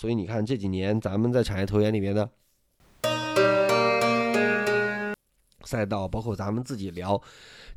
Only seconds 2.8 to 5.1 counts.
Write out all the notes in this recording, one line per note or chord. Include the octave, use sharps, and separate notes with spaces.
D#4
G3
A#3
A#3
G#3
G#3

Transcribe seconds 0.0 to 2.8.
所以你看这几年咱们在产业投研里面的